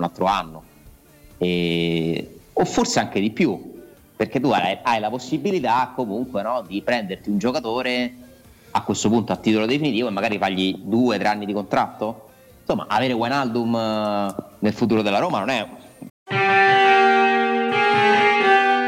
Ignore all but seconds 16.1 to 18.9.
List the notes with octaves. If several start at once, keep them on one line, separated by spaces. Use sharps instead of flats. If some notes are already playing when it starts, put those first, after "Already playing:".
G3 G4
G3
B3
A#3
A#3 G#4
A3
B3
A#3
B3 G4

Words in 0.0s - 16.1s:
un altro anno, E- o forse anche di più, perché tu hai, hai la possibilità comunque no, di prenderti un giocatore a questo punto a titolo definitivo e magari fargli due o tre anni di contratto. Insomma, avere Wijnaldum eh, nel futuro della Roma non è